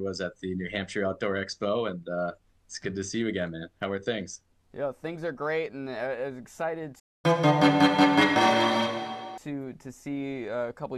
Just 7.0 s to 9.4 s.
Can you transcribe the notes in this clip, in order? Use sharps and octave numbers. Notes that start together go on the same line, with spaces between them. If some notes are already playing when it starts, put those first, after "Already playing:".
E3
D3
F#2
F#2
F#2
G2
A2